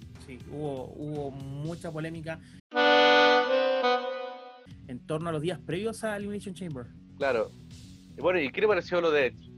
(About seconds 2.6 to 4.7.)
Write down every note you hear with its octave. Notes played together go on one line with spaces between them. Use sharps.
B3 D4
C4
B3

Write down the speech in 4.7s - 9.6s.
en torno a los días previos a Elimination Chamber. Claro. Y bueno, ¿y qué le pareció lo de Edge?